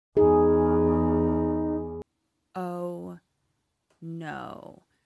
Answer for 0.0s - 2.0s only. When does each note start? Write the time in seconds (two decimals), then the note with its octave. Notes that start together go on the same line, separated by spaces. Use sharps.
0.17 E2 D#4 G#4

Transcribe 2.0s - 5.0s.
Oh no.